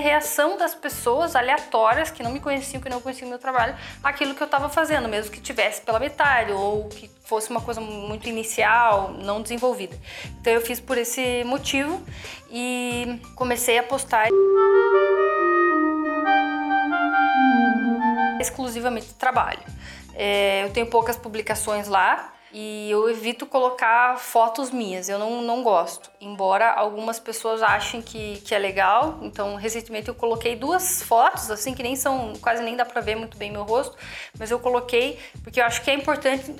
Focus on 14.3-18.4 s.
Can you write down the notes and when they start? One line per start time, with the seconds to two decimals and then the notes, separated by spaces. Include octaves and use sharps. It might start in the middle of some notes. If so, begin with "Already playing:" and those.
Already playing: G4
14.56 A4
14.73 A#4
14.94 D5
15.16 D#5
15.38 F4
15.71 D#4
16.04 D4 D#5
16.26 G5
16.69 G5
16.92 F5
17.13 G5
17.34 C4
17.51 A#3
17.67 A3
17.78 C4
17.84 A#3
18.00 A#3 A5
18.17 G5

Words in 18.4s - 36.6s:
exclusivamente trabalho. É, eu tenho poucas publicações lá e eu evito colocar fotos minhas, eu não, não gosto. Embora algumas pessoas achem que, que é legal, então recentemente eu coloquei duas fotos, assim, que nem são, quase nem dá pra ver muito bem meu rosto, mas eu coloquei porque eu acho que é importante